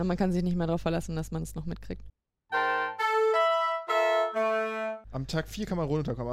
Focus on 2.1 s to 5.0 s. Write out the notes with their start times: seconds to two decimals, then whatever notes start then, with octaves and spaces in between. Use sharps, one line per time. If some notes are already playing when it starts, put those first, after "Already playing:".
2.52 G#2 A#4 C5 G5 A5
2.99 A4
3.34 E5 B5
3.89 F4 A4 A#4 E5
4.34 A3